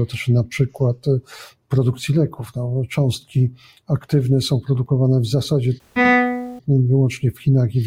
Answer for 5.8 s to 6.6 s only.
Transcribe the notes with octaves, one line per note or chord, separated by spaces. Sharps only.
B3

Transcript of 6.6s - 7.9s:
wyłącznie w Chinach i w